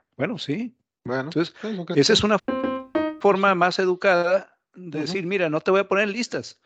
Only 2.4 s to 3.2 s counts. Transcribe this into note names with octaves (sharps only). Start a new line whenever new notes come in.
C4
C4
D#4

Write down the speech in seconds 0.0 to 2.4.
Bueno, sí. Bueno, Entonces, esa es una